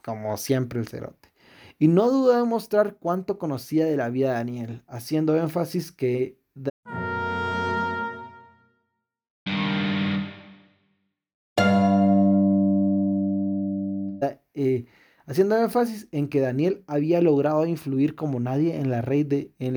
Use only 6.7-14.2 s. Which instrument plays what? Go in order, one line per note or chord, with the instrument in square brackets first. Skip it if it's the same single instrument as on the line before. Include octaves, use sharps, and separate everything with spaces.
[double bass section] F#2 B2 A3 [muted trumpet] A#4
[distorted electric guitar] G2 D#3
[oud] G2 F5